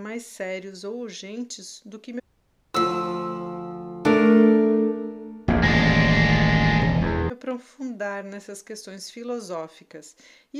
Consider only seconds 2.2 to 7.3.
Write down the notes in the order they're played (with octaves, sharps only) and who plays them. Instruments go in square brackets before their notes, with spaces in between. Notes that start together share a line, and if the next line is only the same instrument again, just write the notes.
[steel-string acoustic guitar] D2 F3 [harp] E6
[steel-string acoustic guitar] A3 [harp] D4 A#4
[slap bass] A#1 E2 A#2
[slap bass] D#1 A1 [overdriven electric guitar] G#3 D4
[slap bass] E1
E2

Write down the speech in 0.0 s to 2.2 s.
mais sérios ou urgentes do que me